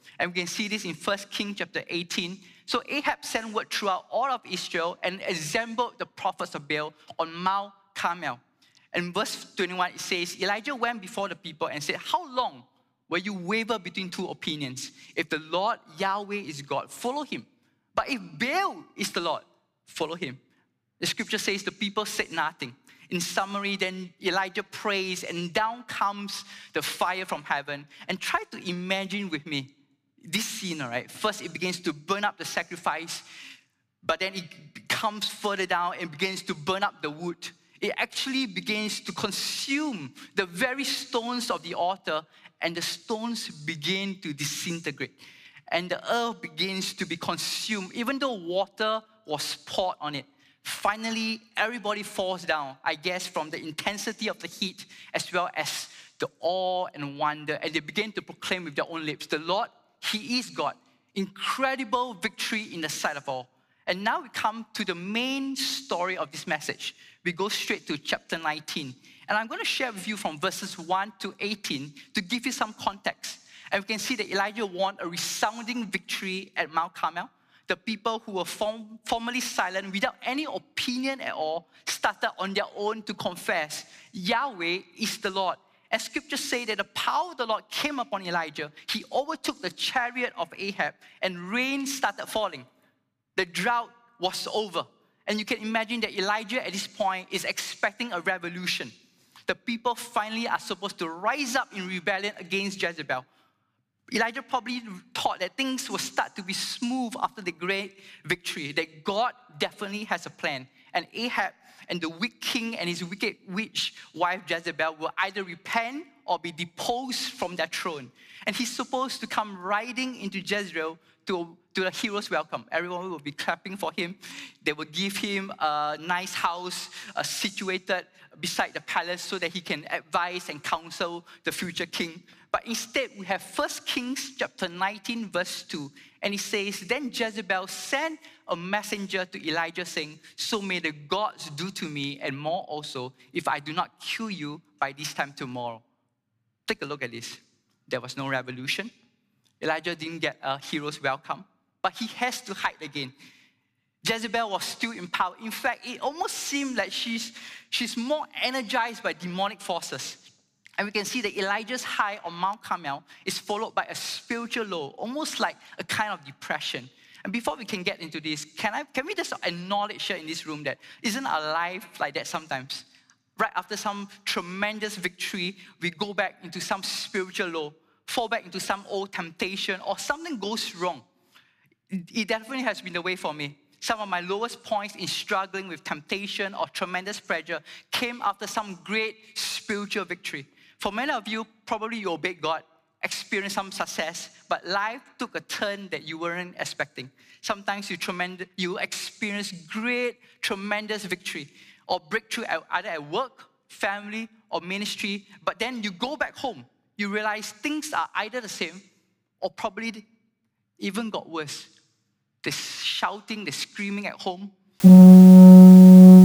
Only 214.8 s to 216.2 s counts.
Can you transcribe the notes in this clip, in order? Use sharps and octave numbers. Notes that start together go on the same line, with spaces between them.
F#3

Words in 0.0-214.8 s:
And we can see this in 1 King chapter 18. So Ahab sent word throughout all of Israel and assembled the prophets of Baal on Mount Carmel. And verse 21, it says, Elijah went before the people and said, How long will you waver between two opinions? If the Lord Yahweh is God, follow him. But if Baal is the Lord, follow him. The scripture says the people said nothing. In summary, then Elijah prays, and down comes the fire from heaven. And try to imagine with me this scene, all right? First, it begins to burn up the sacrifice, but then it comes further down and begins to burn up the wood. It actually begins to consume the very stones of the altar, and the stones begin to disintegrate. And the earth begins to be consumed, even though water was poured on it. Finally, everybody falls down, I guess, from the intensity of the heat as well as the awe and wonder. And they begin to proclaim with their own lips, The Lord, He is God. Incredible victory in the sight of all. And now we come to the main story of this message. We go straight to chapter 19. And I'm going to share with you from verses 1 to 18 to give you some context. And we can see that Elijah won a resounding victory at Mount Carmel the people who were form, formerly silent without any opinion at all started on their own to confess Yahweh is the Lord. As scriptures say that the power of the Lord came upon Elijah, he overtook the chariot of Ahab and rain started falling. The drought was over. And you can imagine that Elijah at this point is expecting a revolution. The people finally are supposed to rise up in rebellion against Jezebel. Elijah probably thought that things will start to be smooth after the great victory, that God definitely has a plan. And Ahab and the wicked king and his wicked witch wife Jezebel will either repent or be deposed from their throne. And he's supposed to come riding into Jezreel to, to the hero's welcome. Everyone will be clapping for him. They will give him a nice house uh, situated beside the palace so that he can advise and counsel the future king. But instead, we have 1 Kings chapter 19, verse 2. And it says, Then Jezebel sent a messenger to Elijah saying, So may the gods do to me and more also if I do not kill you by this time tomorrow. Take a look at this. There was no revolution. Elijah didn't get a hero's welcome, but he has to hide again. Jezebel was still in power. In fact, it almost seemed like she's, she's more energized by demonic forces. And we can see that Elijah's high on Mount Carmel is followed by a spiritual low, almost like a kind of depression. And before we can get into this, can, I, can we just acknowledge here in this room that isn't our life like that sometimes? Right after some tremendous victory, we go back into some spiritual low, fall back into some old temptation, or something goes wrong. It definitely has been the way for me. Some of my lowest points in struggling with temptation or tremendous pressure came after some great spiritual victory. For many of you, probably you obeyed God, experienced some success, but life took a turn that you weren't expecting. Sometimes you, tremend- you experience great, tremendous victory or breakthrough either at work, family, or ministry, but then you go back home. You realize things are either the same or probably even got worse. They're shouting, they're screaming at home.